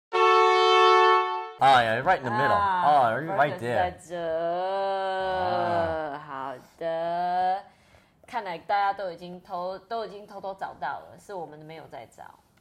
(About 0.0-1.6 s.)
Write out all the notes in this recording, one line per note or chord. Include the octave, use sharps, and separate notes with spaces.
F#4 A4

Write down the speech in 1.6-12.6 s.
Oh yeah, right in the middle. 啊 oh, you're right Fergus 在 there. 这。好的，看来大家都已经偷都已经偷偷找到了，是我们没有在找。